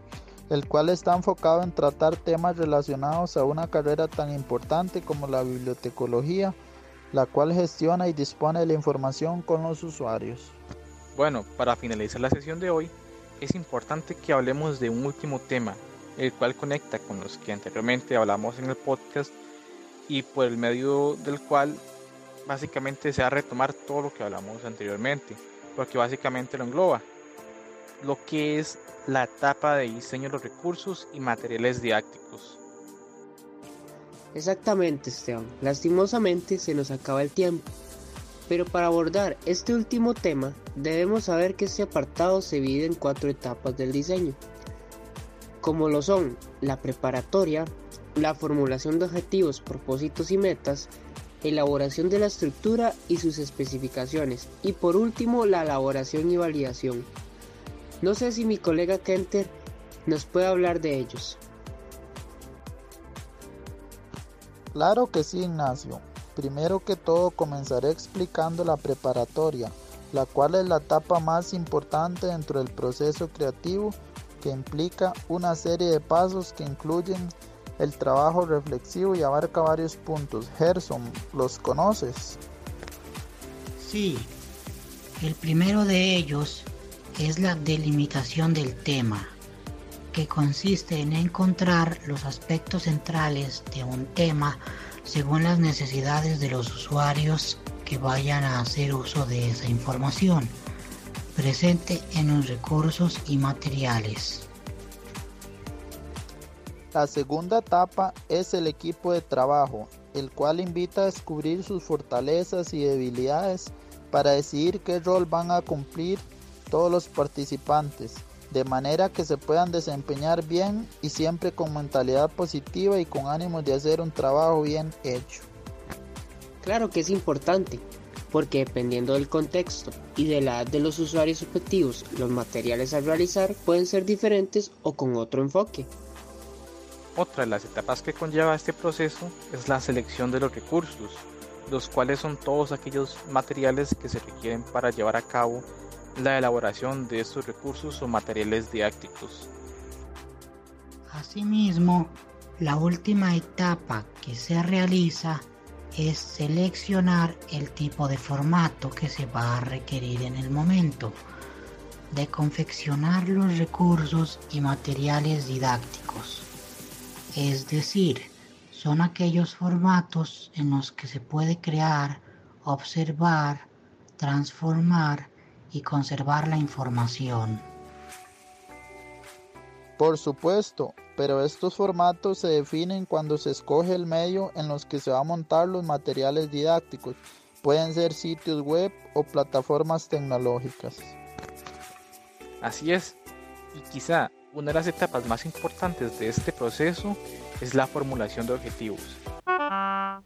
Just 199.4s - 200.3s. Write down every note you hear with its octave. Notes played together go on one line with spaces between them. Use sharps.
F#4
D4
G3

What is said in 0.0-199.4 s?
el cual está enfocado en tratar temas relacionados a una carrera tan importante como la bibliotecología, la cual gestiona y dispone de la información con los usuarios. Bueno, para finalizar la sesión de hoy, es importante que hablemos de un último tema, el cual conecta con los que anteriormente hablamos en el podcast y por el medio del cual básicamente se va a retomar todo lo que hablamos anteriormente, porque básicamente lo engloba, lo que es la etapa de diseño de los recursos y materiales didácticos. Exactamente, Esteban. Lastimosamente se nos acaba el tiempo. Pero para abordar este último tema, debemos saber que este apartado se divide en cuatro etapas del diseño, como lo son la preparatoria, la formulación de objetivos, propósitos y metas, elaboración de la estructura y sus especificaciones, y por último la elaboración y validación. No sé si mi colega Kenter nos puede hablar de ellos. Claro que sí, Ignacio. Primero que todo comenzaré explicando la preparatoria, la cual es la etapa más importante dentro del proceso creativo que implica una serie de pasos que incluyen el trabajo reflexivo y abarca varios puntos. Gerson, ¿los conoces? Sí, el primero de ellos es la delimitación del tema, que consiste en encontrar los aspectos centrales de un tema según las necesidades de los usuarios que vayan a hacer uso de esa información presente en los recursos y materiales. La segunda etapa es el equipo de trabajo, el cual invita a descubrir sus fortalezas y debilidades para decidir qué rol van a cumplir todos los participantes, de manera que se puedan desempeñar bien y siempre con mentalidad positiva y con ánimo de hacer un trabajo bien hecho. Claro que es importante, porque dependiendo del contexto y de la edad de los usuarios objetivos, los materiales a realizar pueden ser diferentes o con otro enfoque. Otra de las etapas que conlleva este proceso es la selección de los recursos, los cuales son todos aquellos materiales que se requieren para llevar a cabo la elaboración de estos recursos o materiales didácticos. Asimismo, la última etapa que se realiza es seleccionar el tipo de formato que se va a requerir en el momento de confeccionar los recursos y materiales didácticos. Es decir, son aquellos formatos en los que se puede crear, observar, transformar y conservar la información. Por supuesto, pero estos formatos se definen cuando se escoge el medio en los que se va a montar los materiales didácticos. Pueden ser sitios web o plataformas tecnológicas. Así es, y quizá una de las etapas más importantes de este proceso es la formulación de objetivos,